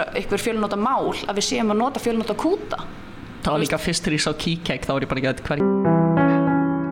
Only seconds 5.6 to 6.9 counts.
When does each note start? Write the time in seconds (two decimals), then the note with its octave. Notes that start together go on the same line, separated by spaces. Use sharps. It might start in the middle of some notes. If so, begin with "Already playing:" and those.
Already playing: G3 C4
5.85 E3
6.17 C#4
6.47 C#4